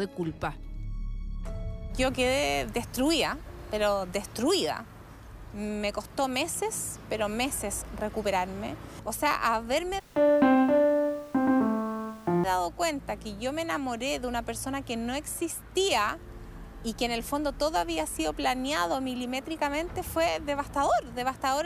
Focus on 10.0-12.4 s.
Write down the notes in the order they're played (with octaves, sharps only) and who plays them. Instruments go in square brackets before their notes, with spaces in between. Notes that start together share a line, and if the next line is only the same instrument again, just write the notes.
[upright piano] D4
C4
D4
C4
C4
A3
F3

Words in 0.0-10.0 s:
de culpa. Yo quedé destruida, pero destruida. Me costó meses, pero meses recuperarme. O sea, haberme